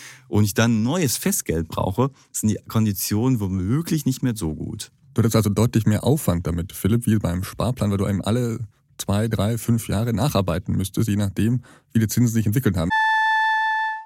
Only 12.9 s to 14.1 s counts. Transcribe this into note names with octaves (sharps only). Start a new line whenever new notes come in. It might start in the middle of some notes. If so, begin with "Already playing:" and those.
Already playing: A5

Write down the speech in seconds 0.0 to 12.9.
und ich dann neues Festgeld brauche, sind die Konditionen womöglich nicht mehr so gut. Du hättest also deutlich mehr Aufwand damit, Philipp, wie beim Sparplan, weil du einem alle zwei, drei, fünf Jahre nacharbeiten müsstest, je nachdem, wie die Zinsen sich entwickelt haben.